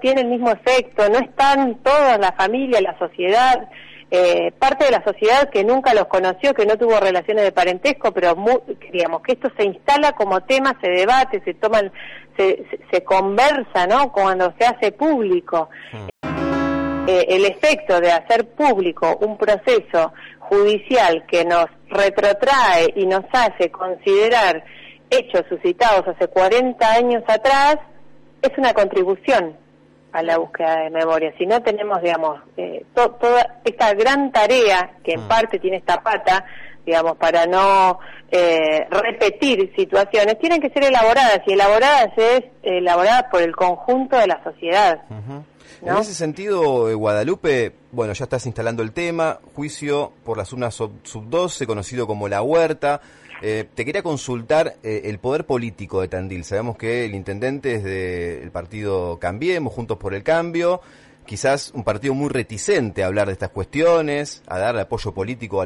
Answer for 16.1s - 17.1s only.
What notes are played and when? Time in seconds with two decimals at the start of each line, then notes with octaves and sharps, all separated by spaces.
16.23 D#2 C#3 E3 C4 D#4
16.37 C#4 E4
16.52 C#4 E4